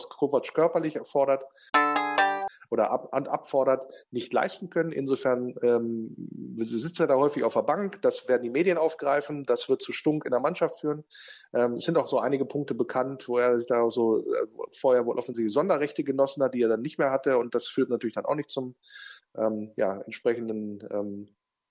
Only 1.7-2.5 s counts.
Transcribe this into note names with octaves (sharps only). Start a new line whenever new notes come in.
D3 A4
G#4
G3 G4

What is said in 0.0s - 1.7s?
was Kovac körperlich erfordert,